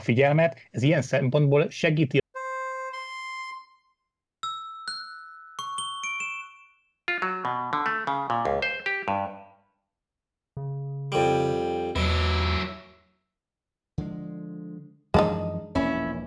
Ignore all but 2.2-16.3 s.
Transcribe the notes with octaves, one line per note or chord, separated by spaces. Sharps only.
C5
C6
E6
F#6
C#6
G7
D7
E7
F4
F#3
B2
D3
A3
C#3
A#2
C#2
C5
G4
G2
C#3
F2 G3
E2 B2 F#3 E4
D3 F3 G#3
F#2 E3 F3 G#3 D4 D#4
E1 A#1 A#3 C#4 E4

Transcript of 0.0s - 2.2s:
figyelmet. Ez ilyen szempontból segíti